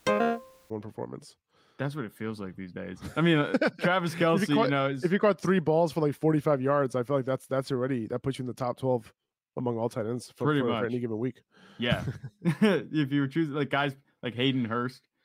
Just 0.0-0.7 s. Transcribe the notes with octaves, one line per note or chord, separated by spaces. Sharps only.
G#3 C5
A#3